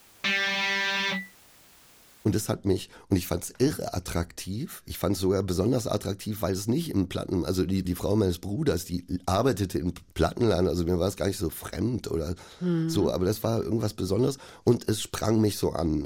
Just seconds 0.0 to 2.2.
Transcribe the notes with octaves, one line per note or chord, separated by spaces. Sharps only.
G3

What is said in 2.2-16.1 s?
und es hat mich, und ich fand es irre attraktiv. Ich fand es sogar besonders attraktiv, weil es nicht im Platten, also die, die Frau meines Bruders, die arbeitete im Plattenladen, also mir war es gar nicht so fremd oder Mhm. so, aber das war irgendwas Besonderes und es sprang mich so an.